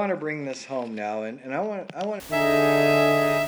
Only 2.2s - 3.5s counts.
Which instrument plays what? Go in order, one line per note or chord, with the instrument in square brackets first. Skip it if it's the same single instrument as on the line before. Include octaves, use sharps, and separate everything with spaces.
[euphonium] D3 [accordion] D#4 G#4 D#5 [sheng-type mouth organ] E5